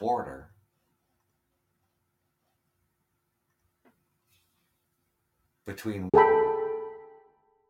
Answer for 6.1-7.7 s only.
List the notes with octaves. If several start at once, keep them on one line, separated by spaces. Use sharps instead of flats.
G#4 A4 G5 B5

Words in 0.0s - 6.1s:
border between